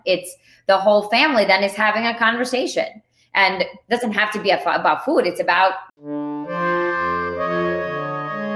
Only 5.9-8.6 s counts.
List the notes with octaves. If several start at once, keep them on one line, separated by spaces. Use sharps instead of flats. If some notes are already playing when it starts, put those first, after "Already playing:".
D3
F3 C5 D5
F2
F2 C#5 D#5
D3
G#3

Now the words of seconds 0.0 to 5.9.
It's the whole family then is having a conversation. And it doesn't have to be about food, it's about